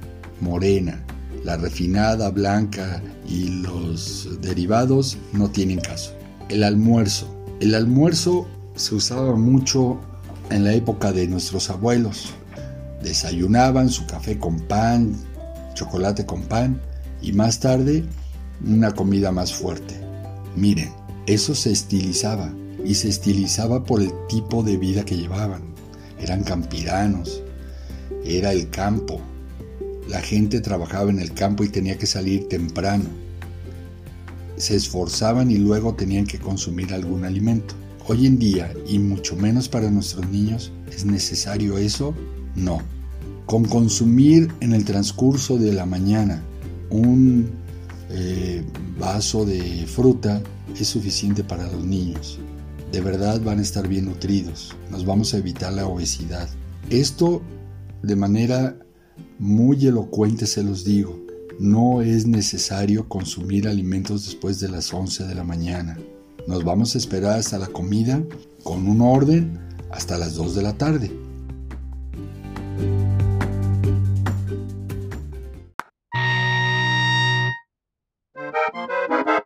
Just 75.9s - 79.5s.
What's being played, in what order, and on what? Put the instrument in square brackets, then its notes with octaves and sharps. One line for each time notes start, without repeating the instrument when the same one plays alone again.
[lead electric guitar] B1 [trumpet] A#5
[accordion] D3 C5
A4 A#4 D#5 G5
F3 A#3 C6
F#3 B4 C5
C4 C#4 D#4 E4 G#4 B4
D#4 G#4 A4 C5 E5 F5